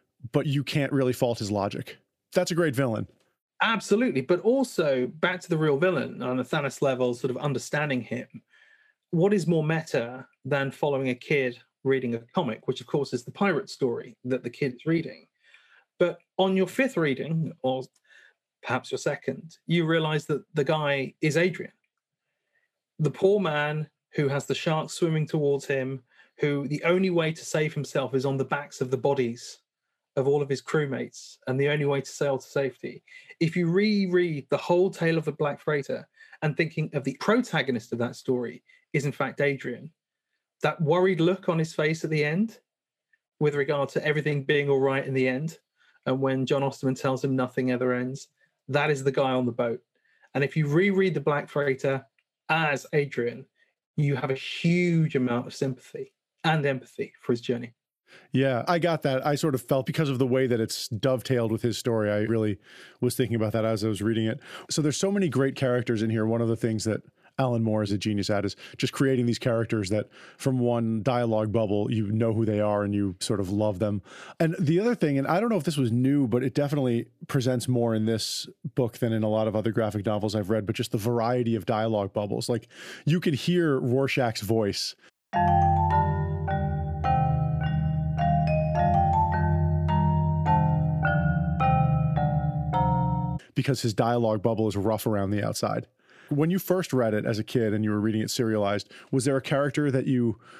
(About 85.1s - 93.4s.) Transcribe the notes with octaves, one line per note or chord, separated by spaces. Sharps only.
F2 D#3 G3 F5
G5
G5
A5
G2 D3 G3 A5
D#2 D3 G3
D2 C3 D#3 G3 G5
D#2 D#3 G3
D#2 D#3 G3 F5
D#5
F2 D3 G3 F5
G5
A5
F2 D#3 G3
F2 D#3 G3 A#5
D2 C3 D#3 G3 A5
D#2 D3 F3
D2 C3 D#3 G3 G5
D2 D3 G3
D2 C3 F3 A#5